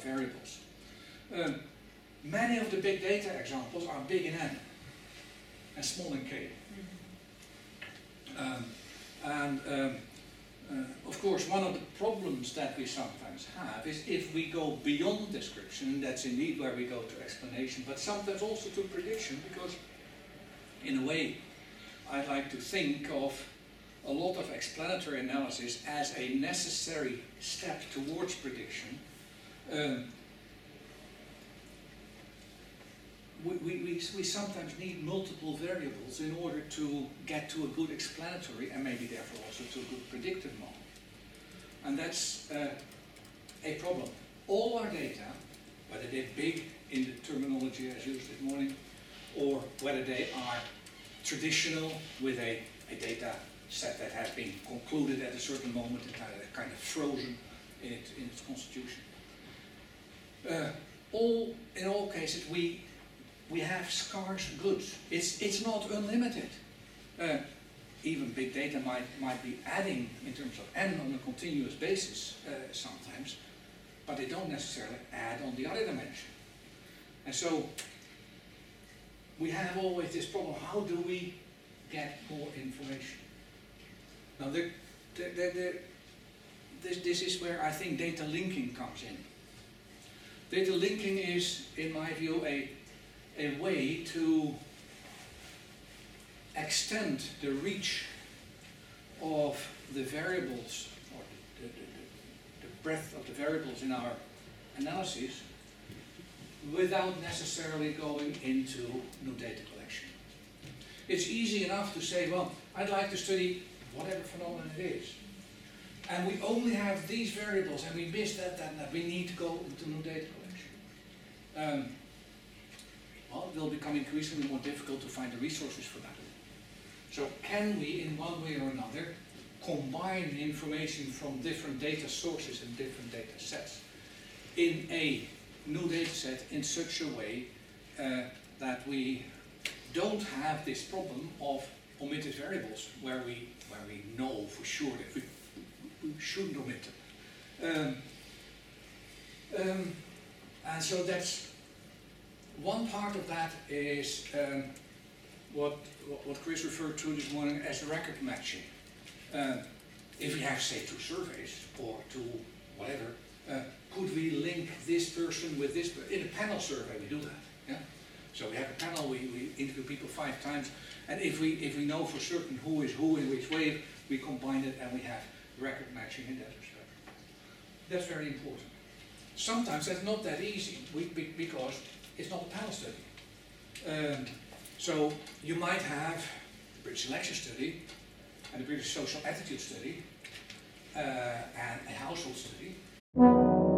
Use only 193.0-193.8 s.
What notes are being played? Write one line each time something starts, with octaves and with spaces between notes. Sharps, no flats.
E2 D#3 F#3 B3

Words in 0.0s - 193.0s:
variables. Um, many of the big data examples are big in n and small in K. Um, and um, uh, of course, one of the problems that we sometimes have is if we go beyond description, that's indeed where we go to explanation, but sometimes also to prediction, because in a way, I like to think of a lot of explanatory analysis as a necessary step towards prediction. Um, we, we, we, sometimes need multiple variables in order to get to a good explanatory and maybe therefore also to a good predictive model. And that's uh, a problem. All our data, whether they're big in the terminology as used this morning, or whether they are traditional with a, a data set that has been concluded at a certain moment and kind of, kind of frozen in, it, in its constitution. Uh, all, in all cases, we, we have scarce goods. It's, it's not unlimited. Uh, even big data might, might be adding in terms of n on a continuous basis uh, sometimes, but they don't necessarily add on the other dimension. And so we have always this problem, how do we get more information? Now the, the, the, this, this is where I think data linking comes in. Data linking is, in my view, a, a way to extend the reach of the variables, or the, the, the, the breadth of the variables in our analysis, without necessarily going into new data collection. It's easy enough to say, well, I'd like to study whatever phenomenon it is. And we only have these variables and we miss that, that, that. We need to go into new data collection. Um, will become increasingly more difficult to find the resources for that. So can we, in one way or another, combine information from different data sources and different data sets in a new data set in such a way uh, that we don't have this problem of omitted variables where we, where we know for sure that we, we shouldn't omit them. Um, um, and so that's one part of that is um, what, what Chris referred to this morning as record matching. Uh, if we have, say, two surveys or two whatever, uh, could we link this person with this? In a panel survey, we do that. Yeah. So we have a panel, we, we interview people five times, and if we if we know for certain who is who in which wave, we combine it and we have record matching in that respect. That's very important. Sometimes that's not that easy we, because it's not a panel study. Um, so you might have the British election Study and the British Social Attitude Study uh, and a household study.